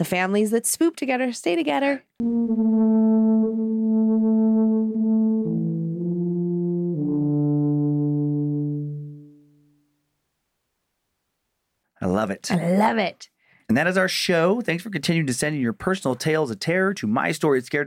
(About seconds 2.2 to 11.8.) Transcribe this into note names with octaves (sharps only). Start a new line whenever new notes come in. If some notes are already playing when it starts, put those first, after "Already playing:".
Already playing: A#3
A3
A3
A3
E3
F3
D3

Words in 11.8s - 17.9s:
I love it. I love it. And that is our show. Thanks for continuing to send in your personal tales of terror to my story at scared